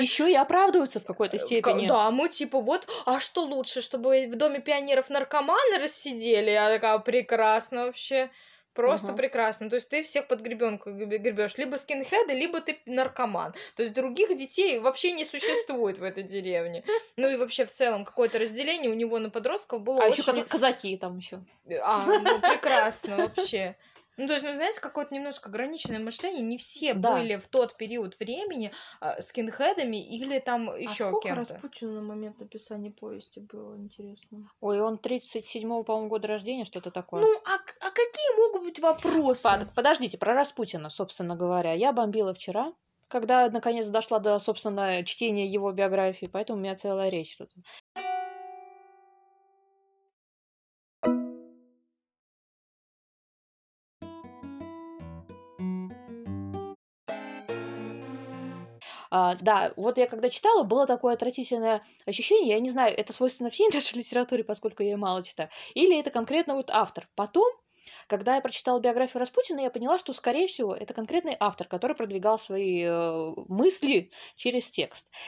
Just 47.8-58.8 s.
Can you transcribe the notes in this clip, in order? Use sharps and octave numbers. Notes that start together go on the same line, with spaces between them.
F#4 G4 F#5
B3 E4 B4 D#5 E5
E4
B3
C#4
E4
E2
B4
F#3
B3
A#3
G2
G4
G#3 C4 D4 E5 G5 C#7
A#2 A3 C#4 F4 A#4
C4
F3